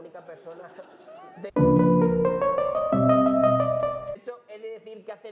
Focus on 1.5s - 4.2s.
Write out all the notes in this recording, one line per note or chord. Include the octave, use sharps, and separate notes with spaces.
D2 C#3 F3 A#3 D4 B4
B4
A#4
C5
C#5
D5
D#5
B2 G3 C4 E5
D#5
E5
D#5
D5
D5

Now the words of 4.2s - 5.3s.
hecho, he de decir que hace